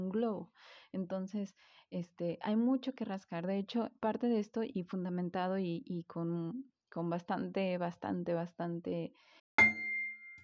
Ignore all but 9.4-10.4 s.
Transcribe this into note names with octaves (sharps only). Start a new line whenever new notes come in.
C7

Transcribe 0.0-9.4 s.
un globo. Entonces, este, hay mucho que rascar. De hecho, parte de esto y fundamentado y, con con bastante, bastante, bastante